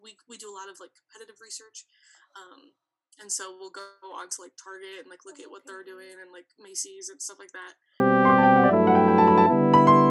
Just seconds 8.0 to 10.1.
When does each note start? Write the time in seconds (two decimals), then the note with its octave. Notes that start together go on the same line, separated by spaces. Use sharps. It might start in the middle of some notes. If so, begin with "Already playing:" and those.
Already playing: B2 G3 C4 G4
8.25 C6
8.30 D6
8.38 A5
8.43 G5
8.56 F#5
8.63 D5
8.68 G2 F#3 A3 E4 E5
8.87 F#5
8.95 G5
9.08 G5
9.18 A5
9.27 B5
9.38 A5
9.48 D3 G3 B3 E4
9.74 B5
9.87 C6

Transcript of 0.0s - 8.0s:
We we do a lot of like competitive research. Um, and so we'll go on to like Target and like look at what they're doing and like Macy's and stuff like that,